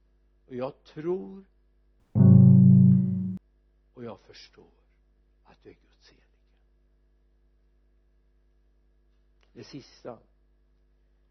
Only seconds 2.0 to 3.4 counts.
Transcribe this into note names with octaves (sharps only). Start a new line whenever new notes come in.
G#2 C3 F#3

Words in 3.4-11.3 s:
och jag förstår att du är Guds helige. Det sista.